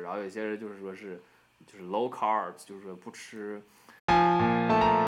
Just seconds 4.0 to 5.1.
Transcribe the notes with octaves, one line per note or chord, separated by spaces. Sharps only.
F3 G#5
A#2
A3 A5
A#5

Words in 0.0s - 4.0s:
然后有些人就是说是 就是 low carbs，就是说不吃，